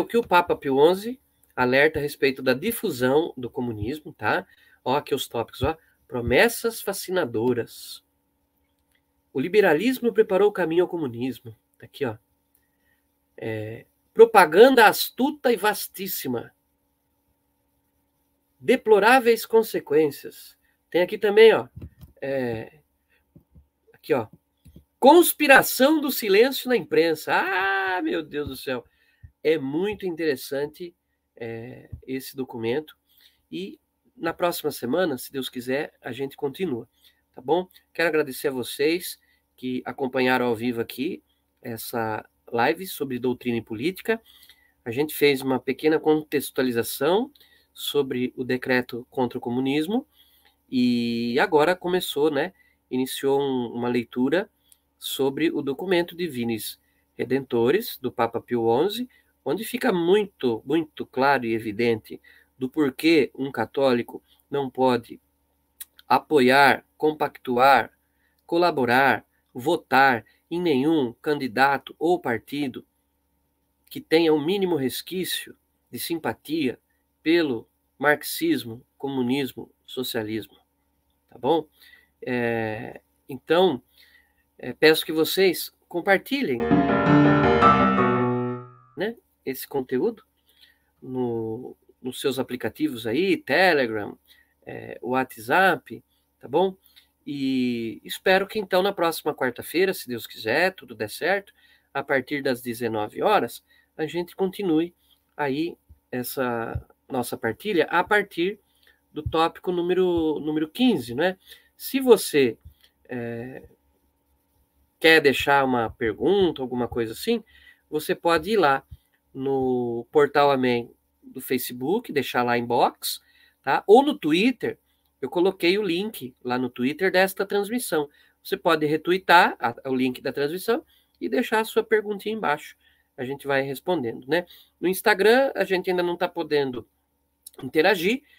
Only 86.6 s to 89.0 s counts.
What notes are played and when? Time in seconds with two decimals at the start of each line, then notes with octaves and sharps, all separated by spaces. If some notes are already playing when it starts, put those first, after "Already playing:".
Already playing: D#2
86.71 C#3
86.88 F1
87.06 D3
87.24 F1
87.43 D#2
87.62 C2 D6 E6
87.79 C2
87.97 B2 C#6 D#6
88.16 B2